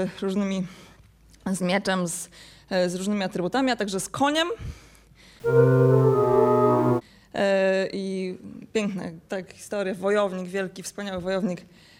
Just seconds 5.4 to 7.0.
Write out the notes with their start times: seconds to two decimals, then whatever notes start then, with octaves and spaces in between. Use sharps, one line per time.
5.44 C3 A#4
5.56 B4
5.67 A#4
5.77 B4
5.89 A4
6.00 A4
6.11 B2 G#4
6.22 G4
6.33 A4
6.44 G#4
6.55 G#4
6.66 D#4
6.77 F4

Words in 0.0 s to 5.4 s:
różnymi, z mieczem, z, z różnymi atrybutami, a także z koniem.